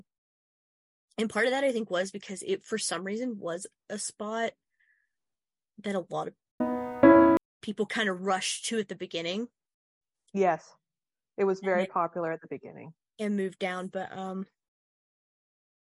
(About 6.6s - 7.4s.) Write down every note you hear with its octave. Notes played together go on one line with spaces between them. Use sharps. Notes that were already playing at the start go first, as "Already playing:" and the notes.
Already playing: B3 D#4
C#4 E4